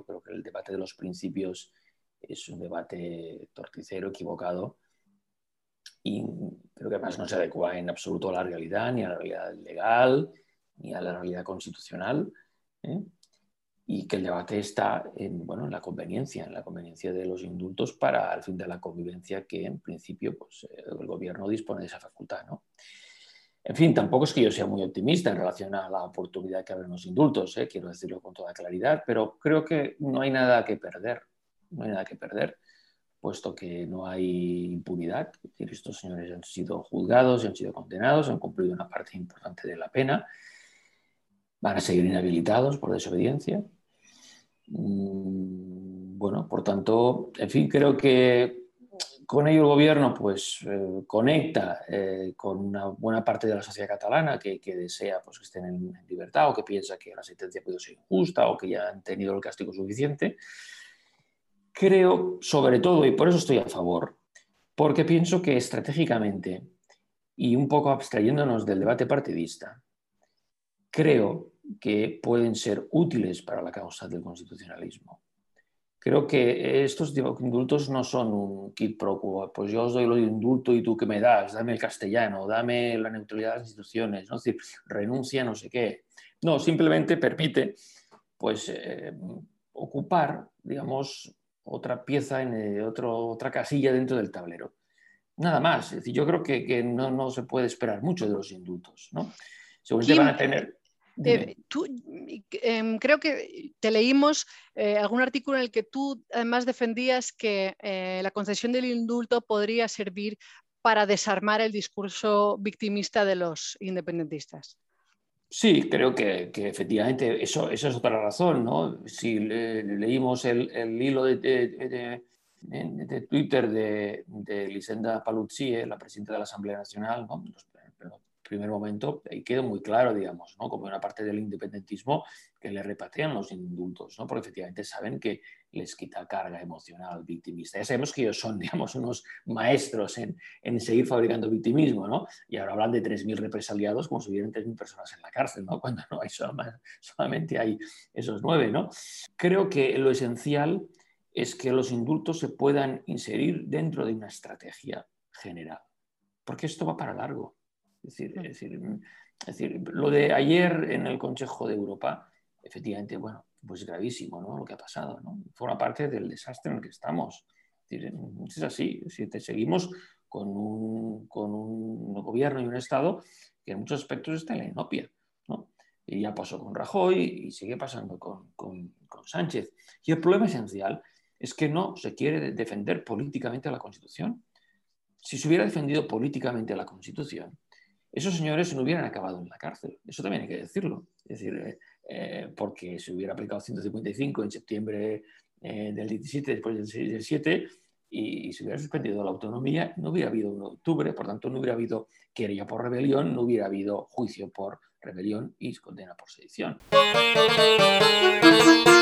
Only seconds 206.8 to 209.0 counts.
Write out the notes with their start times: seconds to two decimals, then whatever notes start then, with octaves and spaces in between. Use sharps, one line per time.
206.92 G#3 C#5
207.14 A#3 D5
207.35 A3 D5
207.48 A#3
207.57 A3 D#5
207.78 G3 D5
208.00 G#3 A4
208.21 F#4
208.42 A#3 E4
208.51 A3
208.59 A#3 E4
208.86 A#3 F4